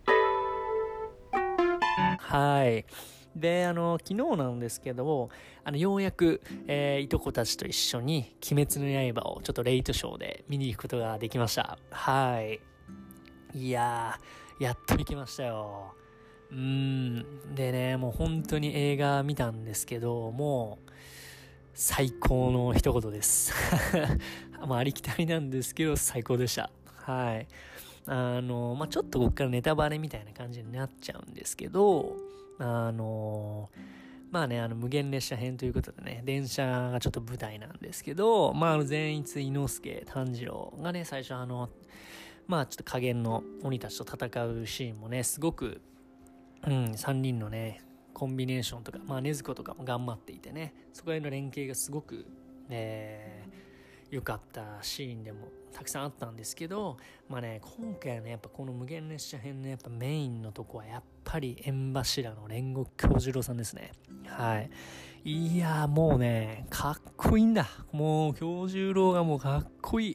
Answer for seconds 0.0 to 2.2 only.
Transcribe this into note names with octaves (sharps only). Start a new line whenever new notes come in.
G4 A4 B4 C#5 D#5
F#4 G#4 G5
E4 F4
F4 A5 B5
F2 D3 F#3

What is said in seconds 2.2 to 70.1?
はい。で、あの、昨日なんですけど、あの、ようやく、えー、いとこたちと一緒に、鬼滅の刃をちょっとレイトショーで見に行くことができました。はい。いやー、やっと行きましたよ。うーん。でね、もう本当に映画見たんですけど、もう、最高の一言です。まあ、ありきたりなんですけど、最高でした。はい。あの、まあ、ちょっとここからネタバレみたいな感じになっちゃうんですけど、あの、まあね、あの、無限列車編ということでね、電車がちょっと舞台なんですけど、まあ、あの、善逸伊之助炭治郎がね、最初あの、まあ、ちょっと加減の鬼たちと戦うシーンもね、すごく、うん、3人のね、コンビネーションとか、まあ、禰豆子とかも頑張っていてね、そこへの連携がすごく、えー、良かったシーンでもたくさんあったんですけど、まあね、今回はね、やっぱこの無限列車編のやっぱメインのとこはやっぱり縁柱の煉獄京次郎さんですね。はい。いやーもうね、かっこいいんだ。もう京十郎がもうかっこいい。